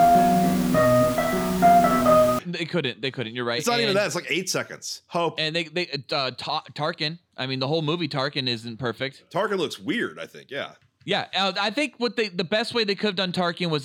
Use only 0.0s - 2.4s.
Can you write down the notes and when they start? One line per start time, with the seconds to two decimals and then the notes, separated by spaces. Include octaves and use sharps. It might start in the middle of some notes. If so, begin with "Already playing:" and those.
Already playing: E2 F5
0.15 F#3
0.44 E2
0.73 B2 D#5
1.03 E2
1.18 E5
1.33 F#3
1.62 E2 F5
1.84 E5
1.91 B2
2.06 D#5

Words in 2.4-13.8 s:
They, they couldn't. They couldn't. You're right. it's not even that. It's like eight seconds. Hope And they they uh, Ta- Tarkin. I mean, the whole movie Tarkin isn't perfect. Tarkin looks weird. I think. Yeah. Yeah, uh, I think what they the best way they could have done Tarkin was